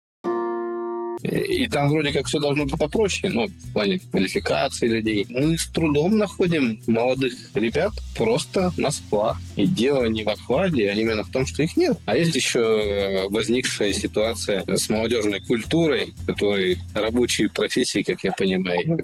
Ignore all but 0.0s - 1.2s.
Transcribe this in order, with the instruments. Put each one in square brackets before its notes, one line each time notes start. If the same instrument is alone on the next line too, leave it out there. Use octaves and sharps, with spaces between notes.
[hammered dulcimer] A#3 F4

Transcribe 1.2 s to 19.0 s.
И там вроде как все должно быть попроще, ну, в плане квалификации людей. Мы с трудом находим молодых ребят просто на склад. И дело не в охладе, а именно в том, что их нет. А есть еще э, возникшая ситуация с молодежной культурой, которой рабочие профессии, как я понимаю,